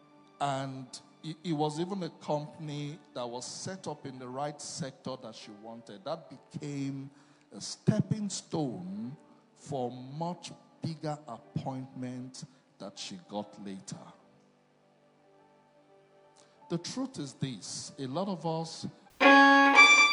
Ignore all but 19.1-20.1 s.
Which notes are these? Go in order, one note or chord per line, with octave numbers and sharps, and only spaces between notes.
C#4
D6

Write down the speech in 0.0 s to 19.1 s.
and it, was even a company that was set up in the right sector that she wanted. That became a stepping stone for much bigger appointment that she got later. The truth is this a lot of us,